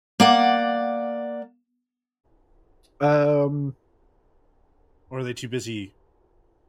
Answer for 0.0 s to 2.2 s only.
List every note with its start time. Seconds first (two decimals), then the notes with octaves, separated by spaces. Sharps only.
0.20 A#3 D5 F#5